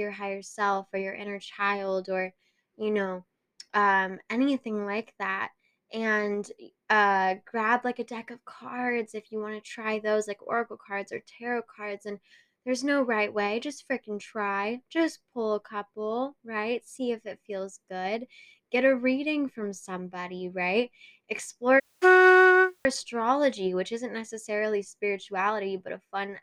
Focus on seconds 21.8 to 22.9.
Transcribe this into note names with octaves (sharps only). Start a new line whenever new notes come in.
F#4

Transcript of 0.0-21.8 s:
your higher self or your inner child or you know um, anything like that and uh, grab like a deck of cards if you want to try those, like oracle cards or tarot cards. And there's no right way. Just freaking try. Just pull a couple, right? See if it feels good. Get a reading from somebody, right? Explore